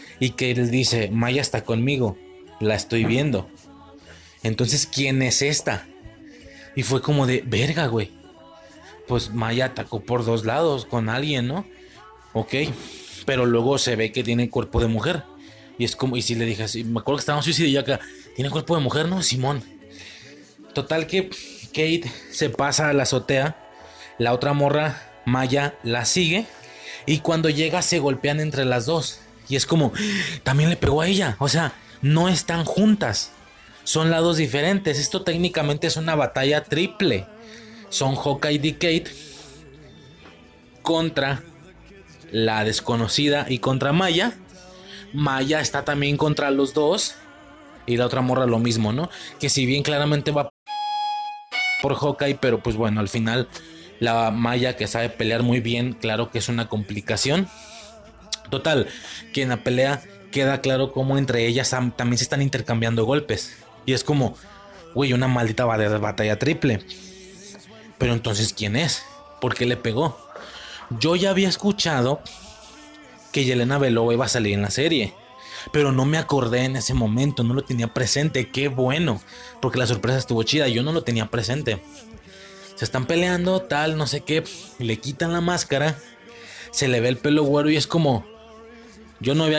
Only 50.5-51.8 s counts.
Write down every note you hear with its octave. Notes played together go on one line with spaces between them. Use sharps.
G#5
F#5